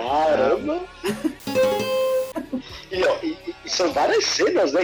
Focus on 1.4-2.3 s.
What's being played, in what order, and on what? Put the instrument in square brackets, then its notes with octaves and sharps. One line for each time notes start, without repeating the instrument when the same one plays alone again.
[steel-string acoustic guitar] C#4
C5
C#4
G#4
C5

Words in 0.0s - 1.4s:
Caramba!